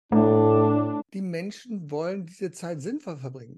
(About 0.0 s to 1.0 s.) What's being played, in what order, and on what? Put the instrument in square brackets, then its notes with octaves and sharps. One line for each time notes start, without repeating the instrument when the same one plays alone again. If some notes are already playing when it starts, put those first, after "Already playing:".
[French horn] A2 [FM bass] A3 [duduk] D4